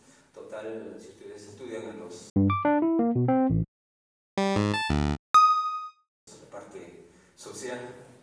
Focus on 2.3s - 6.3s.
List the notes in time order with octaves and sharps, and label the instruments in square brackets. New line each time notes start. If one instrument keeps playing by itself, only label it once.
[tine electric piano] G2
D6
D4
E4
A#3
B2
C4
A1
[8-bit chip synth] G3
G#2
A5
D2
[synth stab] D#6